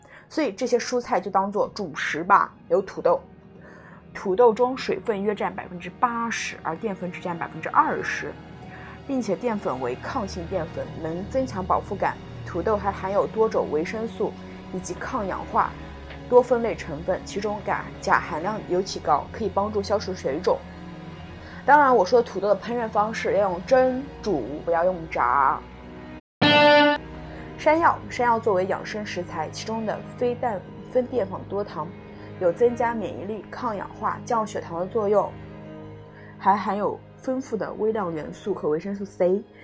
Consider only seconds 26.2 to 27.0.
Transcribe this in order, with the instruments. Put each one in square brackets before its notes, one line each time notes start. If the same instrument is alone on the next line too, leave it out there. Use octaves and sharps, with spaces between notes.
[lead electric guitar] D4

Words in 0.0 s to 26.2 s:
所以这些蔬菜就当做主食吧。有土豆，土豆中水分约占百分之八十，而淀粉只占百分之二十，并且淀粉为抗性淀粉，能增强饱腹感。土豆还含有多种维生素以及抗氧化多酚类成分，其中钾钾含量尤其高，可以帮助消除水肿。当然，我说土豆的烹饪方式要用蒸、煮，不要用炸。